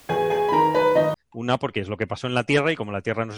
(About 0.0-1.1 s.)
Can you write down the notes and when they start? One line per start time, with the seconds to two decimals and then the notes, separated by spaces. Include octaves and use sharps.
0.09 E2 G#4 G#5
0.30 G#4 G#5
0.48 B5
0.52 D#3 A#4 A#5
0.74 B4 B5
0.95 D#3 D#4 D#5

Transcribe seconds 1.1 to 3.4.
Una porque es lo que pasó en la Tierra y como la Tierra no es